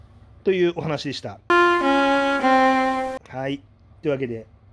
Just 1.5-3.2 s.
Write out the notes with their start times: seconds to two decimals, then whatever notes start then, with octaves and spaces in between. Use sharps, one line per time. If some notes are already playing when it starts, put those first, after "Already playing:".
Already playing: F4
1.83 C#4
2.41 C4